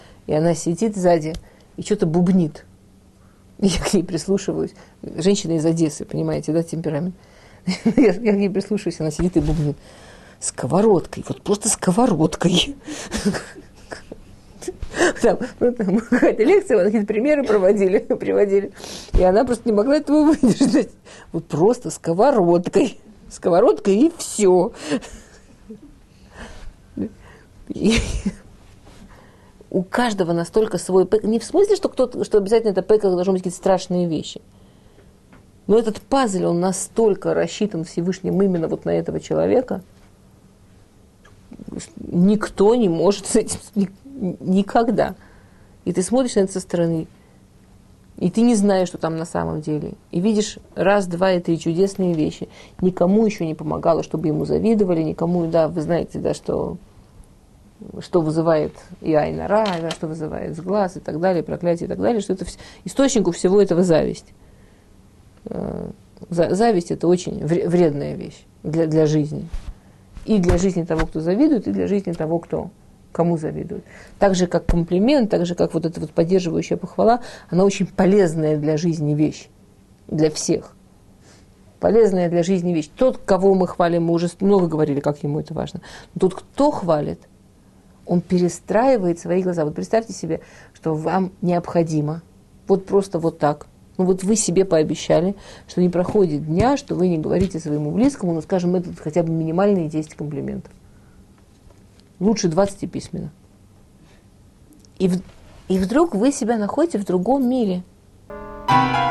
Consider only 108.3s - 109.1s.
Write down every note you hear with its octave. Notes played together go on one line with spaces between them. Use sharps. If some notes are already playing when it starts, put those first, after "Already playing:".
Already playing: G#3 D4
C3 D#3 B3 G5 B5
F5 G#5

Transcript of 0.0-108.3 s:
И она сидит сзади и что-то бубнит. Я к ней прислушиваюсь. Женщина из Одессы, понимаете, да, темперамент. Я, я к ней прислушиваюсь, она сидит и бубнит. Сковородкой, вот просто сковородкой. Там, ну, там какая-то лекция, какие-то примеры проводили, приводили. И она просто не могла этого выдержать. Вот просто сковородкой сковородка и все. у каждого настолько свой пэк. Не в смысле, что, кто что обязательно это пэк должны быть какие-то страшные вещи. Но этот пазл, он настолько рассчитан Всевышним именно вот на этого человека, никто не может с этим никогда. И ты смотришь на это со стороны, и ты не знаешь, что там на самом деле. И видишь раз, два и три чудесные вещи. Никому еще не помогало, чтобы ему завидовали, никому, да, вы знаете, да, что, что вызывает и айнара, да, что вызывает сглаз и так далее, проклятие и так далее, что это источнику всего этого зависть. Э, зависть это очень вредная вещь для, для жизни. И для жизни того, кто завидует, и для жизни того, кто кому завидуют. Так же, как комплимент, так же, как вот эта вот поддерживающая похвала, она очень полезная для жизни вещь. Для всех. Полезная для жизни вещь. Тот, кого мы хвалим, мы уже много говорили, как ему это важно. Но тот, кто хвалит, он перестраивает свои глаза. Вот представьте себе, что вам необходимо. Вот просто вот так. Ну вот вы себе пообещали, что не проходит дня, что вы не говорите своему близкому, ну скажем, это хотя бы минимальные 10 комплиментов лучше 20 письменно. И, и вдруг вы себя находите в другом мире.